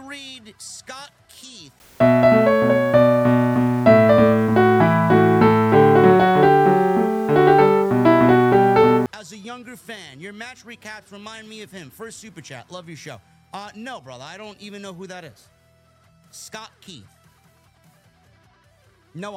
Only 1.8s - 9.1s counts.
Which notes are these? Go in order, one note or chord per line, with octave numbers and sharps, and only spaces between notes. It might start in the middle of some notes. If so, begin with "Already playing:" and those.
B2 E5
E5
A3
C#5
B2
C#5
B2 D5
B2
B2
A2 E5
D5
A2
A2
F#4
E3 E4
A2 F#4
A2 A4
D3 G4
F#4
F#3
F#4
D3
G4
F#3
A3
D3
F#4
G4
G3 A4
B2
E4
B2
F#4
G3 G4
A4
B2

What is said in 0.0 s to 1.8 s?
read Scott Keith